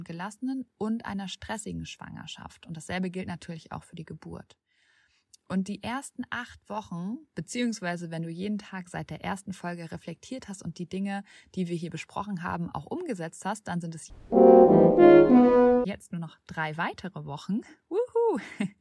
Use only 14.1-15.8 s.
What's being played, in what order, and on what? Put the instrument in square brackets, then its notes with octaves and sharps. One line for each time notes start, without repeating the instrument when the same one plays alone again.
[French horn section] G3 A#3 C4 F#4 G4
A2 E3 F3 G3 B3 D#4
D#3 G#3 C#4 D#4 F4
B3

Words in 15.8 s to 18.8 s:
jetzt nur noch drei weitere Wochen. Wuhu!